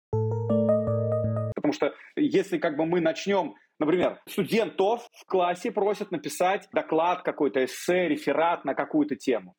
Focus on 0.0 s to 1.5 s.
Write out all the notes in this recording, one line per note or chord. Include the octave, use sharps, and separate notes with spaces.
A2 A4
A#4
A3 D5
D#5
A2 D5
D#5
A2
D#5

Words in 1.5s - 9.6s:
Потому что если как бы мы начнем Например, студентов в классе просят написать доклад какой-то, эссе, реферат на какую-то тему.